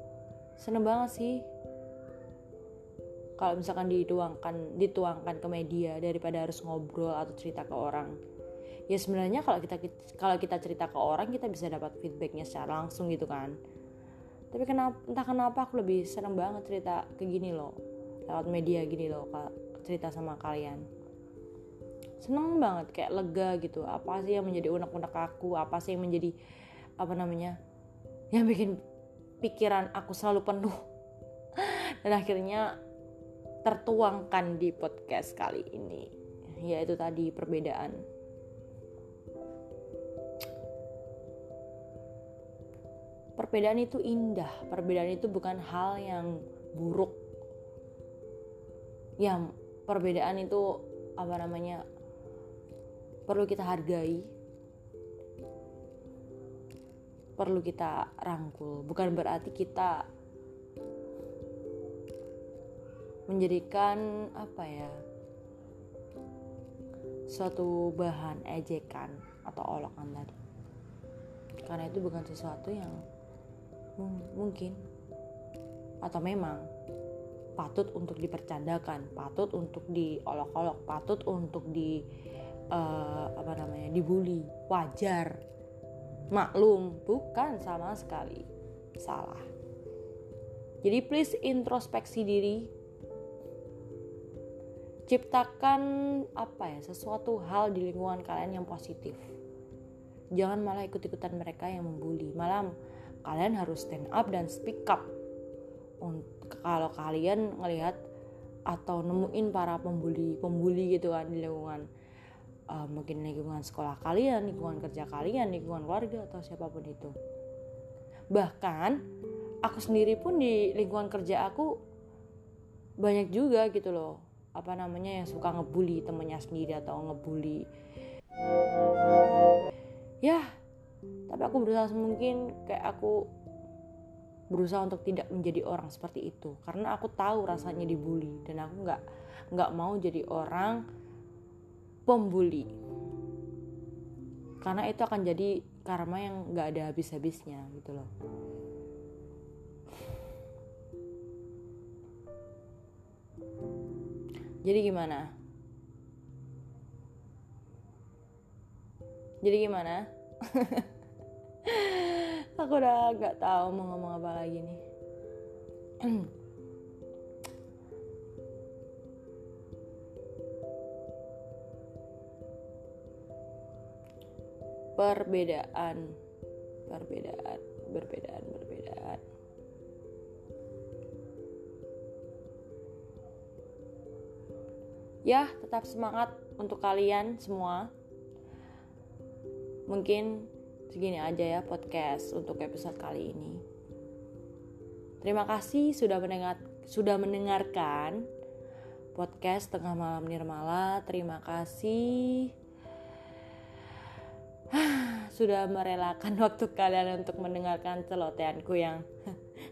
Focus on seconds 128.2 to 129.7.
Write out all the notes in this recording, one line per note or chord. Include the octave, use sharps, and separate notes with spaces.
G#2 F3 A#3 F#5
G#2 F3 A#3
G#2 F3 A#3 F5
F#5
G#2 F3 A#3 A#5
D3 F#3